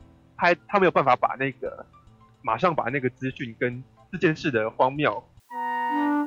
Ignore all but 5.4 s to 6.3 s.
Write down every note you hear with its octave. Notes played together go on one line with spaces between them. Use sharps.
B3 A#5
D4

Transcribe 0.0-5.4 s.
拍他没有办法把那个马上把那个资讯跟这件事的荒谬